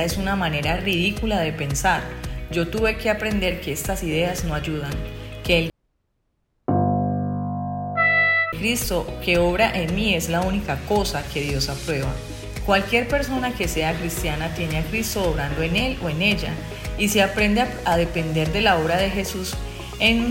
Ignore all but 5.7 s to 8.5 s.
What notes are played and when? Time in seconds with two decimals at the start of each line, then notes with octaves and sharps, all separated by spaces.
6.68 G1
7.97 E5